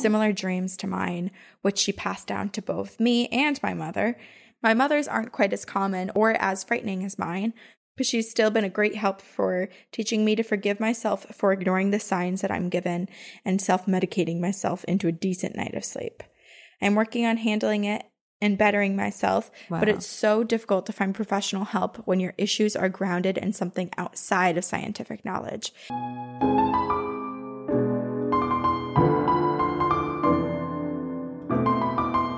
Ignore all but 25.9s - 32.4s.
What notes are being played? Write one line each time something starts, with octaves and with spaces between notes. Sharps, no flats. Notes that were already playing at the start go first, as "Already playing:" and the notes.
Already playing: B2 G#5
C3 G#3 C4 G#5
A5
B5
D6
B2 G#3 D4
C6
D6
C6
C6
D2 D3 F3 B3 B5
B5
C6
C6
D6
F2 C3 E3 B3 D4 C6
B2 A3 C4 D6
C6
B5
D6
C6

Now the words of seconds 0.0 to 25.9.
similar dreams to mine, which she passed down to both me and my mother. My mother's aren't quite as common or as frightening as mine, but she's still been a great help for teaching me to forgive myself for ignoring the signs that I'm given and self medicating myself into a decent night of sleep. I'm working on handling it and bettering myself, but it's so difficult to find professional help when your issues are grounded in something outside of scientific knowledge.